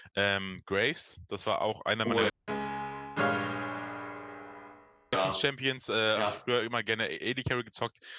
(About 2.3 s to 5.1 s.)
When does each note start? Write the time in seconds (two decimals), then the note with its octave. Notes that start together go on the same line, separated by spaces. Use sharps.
2.48 C#2 G#3
3.16 A#1 G2 G3 G#3 C#5 F5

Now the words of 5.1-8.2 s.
Lieblings-Champions. Äh, ja. Früher immer gerne AD Carry gezockt.